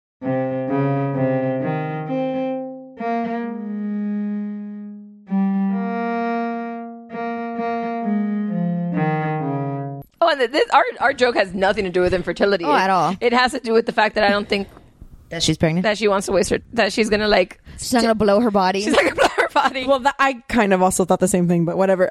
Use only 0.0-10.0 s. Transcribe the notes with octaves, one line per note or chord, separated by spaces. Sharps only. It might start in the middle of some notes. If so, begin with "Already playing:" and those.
C3
C#3
C3
D#3
C4
A#3
G#3
G3
A#3
A#3
A#3
G#3
F3
D#3
C#3